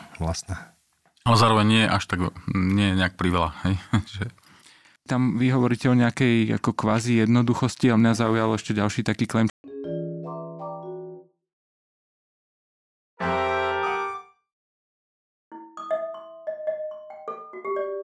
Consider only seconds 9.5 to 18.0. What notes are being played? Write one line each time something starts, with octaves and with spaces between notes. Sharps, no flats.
C#4 G#4
E3 F4 A4 D5 D#5
B4 E5 F#5 A#5 C6 D6
D5 G5 A#5 B5 D6
F#4
F2 G4 A4 A#4 C5 E5
F#5 D6 D#6
E4
D#6
E5
C6
D#5
D#5
C6
G5
A4
F#4
G4
D5